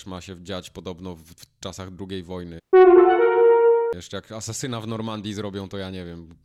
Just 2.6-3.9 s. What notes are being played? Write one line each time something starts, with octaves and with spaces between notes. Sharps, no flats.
F#4
F4
A4
F#5
A#4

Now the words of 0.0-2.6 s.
ma się dziać podobno w, w czasach II wojny.